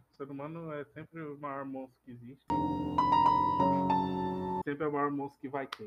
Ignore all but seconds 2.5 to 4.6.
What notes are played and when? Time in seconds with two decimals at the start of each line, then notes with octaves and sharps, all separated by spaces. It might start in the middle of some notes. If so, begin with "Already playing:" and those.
Already playing: F1 D#2 D3 A#5
2.98 B5
3.12 A#5
3.26 B5
3.59 F#2 C#3 F#3 A#5
3.90 A5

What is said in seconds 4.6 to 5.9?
Sempre é o maior monstro que vai ter.